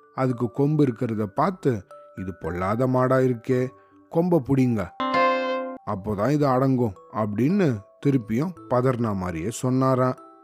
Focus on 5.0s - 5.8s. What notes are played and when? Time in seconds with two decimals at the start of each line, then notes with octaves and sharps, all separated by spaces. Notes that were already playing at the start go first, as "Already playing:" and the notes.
Already playing: C4 D4
5.13 F4 C5